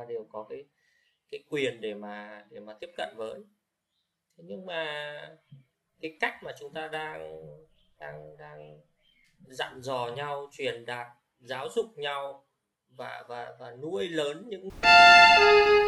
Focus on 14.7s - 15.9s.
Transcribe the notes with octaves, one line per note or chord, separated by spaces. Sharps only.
F5 A5
G#4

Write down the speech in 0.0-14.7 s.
đều có cái cái quyền để mà để mà tiếp cận với. Thế nhưng mà cái cách mà chúng ta đang đang đang dặn dò nhau, truyền đạt, giáo dục nhau và và và nuôi lớn những